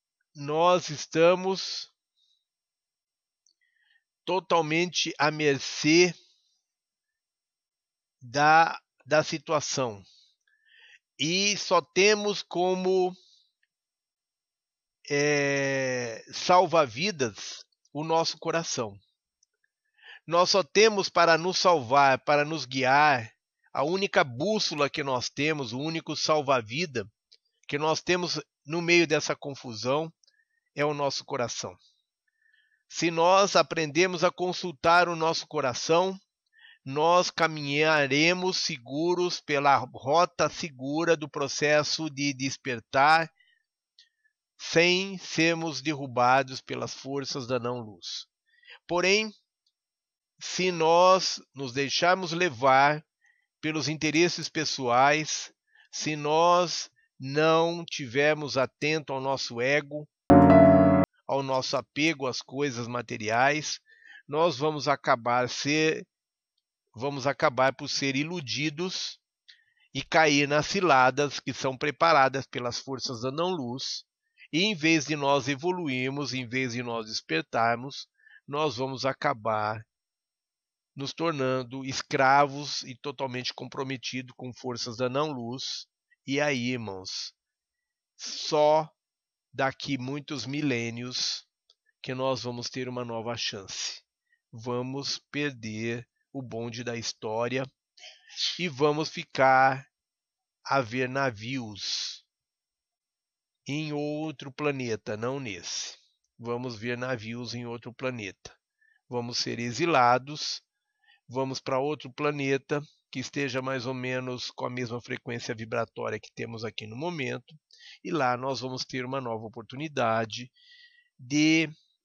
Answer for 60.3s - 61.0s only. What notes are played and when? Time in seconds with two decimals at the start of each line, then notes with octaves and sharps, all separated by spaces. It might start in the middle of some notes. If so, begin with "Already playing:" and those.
Already playing: F#2 D3 F#3 A#3 F5
60.50 E5